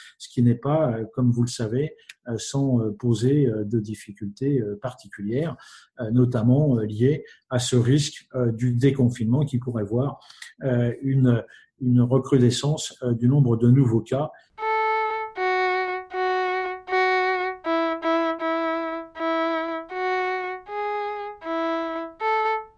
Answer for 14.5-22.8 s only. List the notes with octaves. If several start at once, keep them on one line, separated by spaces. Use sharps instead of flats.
A4
F#4
F#4
F#4
E4
E4
E4
E4
F#4
G#4
E4
A4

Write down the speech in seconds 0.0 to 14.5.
ce qui n'est pas, euh, comme vous le savez, sans poser de difficultés particulières, notamment liées à ce risque du déconfinement qui pourrait voir une, une recrudescence du nombre de nouveaux cas